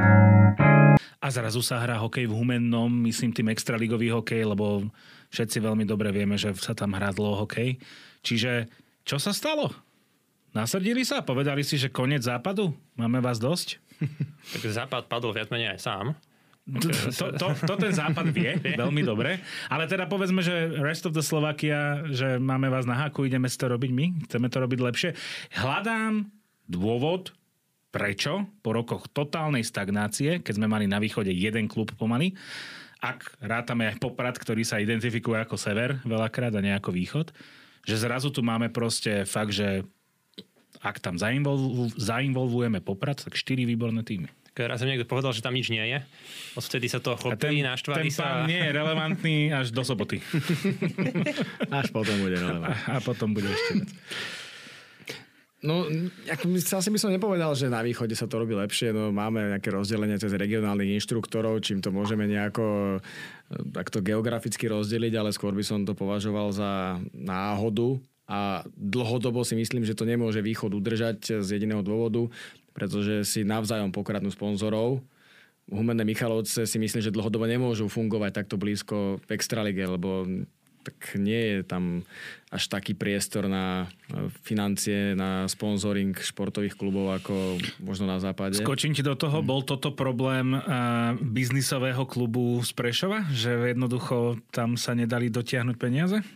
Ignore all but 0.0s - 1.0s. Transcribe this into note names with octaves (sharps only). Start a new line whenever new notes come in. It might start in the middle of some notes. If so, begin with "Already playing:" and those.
Already playing: G#2 F#3 C#4
D3 G#3 C#4 E4 G#4